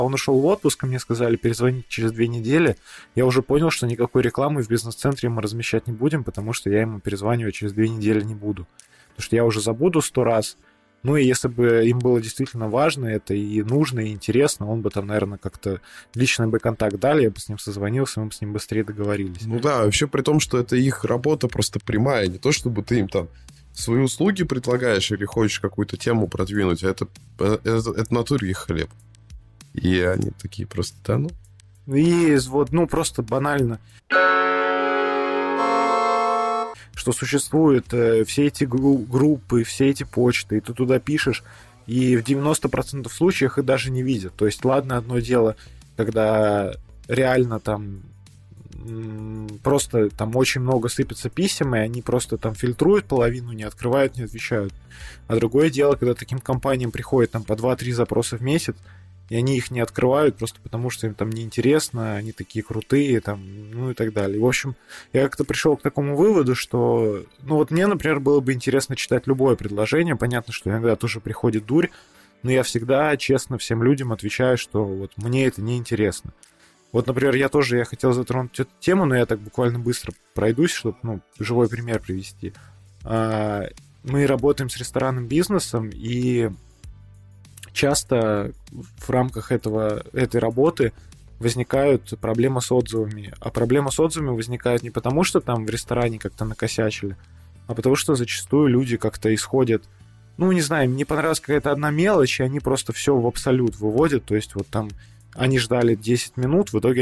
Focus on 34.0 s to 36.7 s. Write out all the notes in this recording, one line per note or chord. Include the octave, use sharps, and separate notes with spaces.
C#4 F#4 A4 C#5 E6 F#6
G#4
A#3 A4 C5 C#6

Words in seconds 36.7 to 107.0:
что существуют э, все эти группы, все эти почты, и ты туда пишешь, и в 90% случаев их даже не видят. То есть, ладно, одно дело, когда реально там просто там очень много сыпется писем, и они просто там фильтруют половину, не открывают, не отвечают. А другое дело, когда таким компаниям приходит там по 2-3 запроса в месяц, и они их не открывают просто потому, что им там неинтересно, они такие крутые, там, ну и так далее. В общем, я как-то пришел к такому выводу, что, ну вот мне, например, было бы интересно читать любое предложение, понятно, что иногда тоже приходит дурь, но я всегда честно всем людям отвечаю, что вот мне это не интересно. Вот, например, я тоже я хотел затронуть эту тему, но я так буквально быстро пройдусь, чтобы ну, живой пример привести. А, мы работаем с ресторанным бизнесом, и часто в рамках этого, этой работы возникают проблемы с отзывами. А проблема с отзывами возникает не потому, что там в ресторане как-то накосячили, а потому что зачастую люди как-то исходят ну, не знаю, мне понравилась какая-то одна мелочь, и они просто все в абсолют выводят. То есть вот там они ждали 10 минут, в итоге